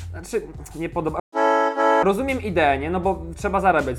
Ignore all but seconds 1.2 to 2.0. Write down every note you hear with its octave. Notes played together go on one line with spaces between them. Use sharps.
C#4 E4 A4
C#4 E4 A4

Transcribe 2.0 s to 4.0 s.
Rozumiem ideę, nie? No bo trzeba zarabiać.